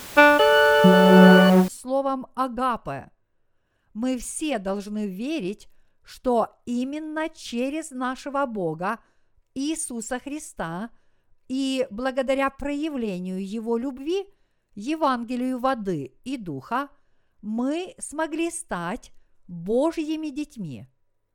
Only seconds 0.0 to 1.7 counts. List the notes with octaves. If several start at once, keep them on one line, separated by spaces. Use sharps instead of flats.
D4
A4 D5 F#6
F#3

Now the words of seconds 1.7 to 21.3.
словом «агапе». Мы все должны верить что именно через нашего Бога Иисуса Христа и благодаря проявлению Его любви, Евангелию воды и духа, мы смогли стать Божьими детьми.